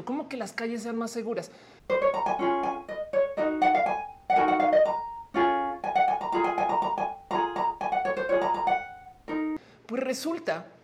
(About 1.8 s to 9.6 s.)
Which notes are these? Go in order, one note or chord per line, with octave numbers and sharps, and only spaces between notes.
C5
C#5
A#5
G#5
C#4 F4 G#4
G#5
D#5
C#5
D#4 F#4 A#4 D#5
F#5
F5
G#5
F#5
D#4 F#4 A#4 G#5
F#5
F5
D#5
A#5
C#4 F4 G#4
G#5
F#5
G#5
A#5
F4 G#4 A#5
G#5
G#5
A#5
A#5
G#5
F4 G#4 A#5
A#5
G#5
F#5
C#5
C5
F4 G#4 C#5
A#5
A#5
F#5
D#4 A#4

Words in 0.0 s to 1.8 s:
¿Cómo que las calles sean más seguras?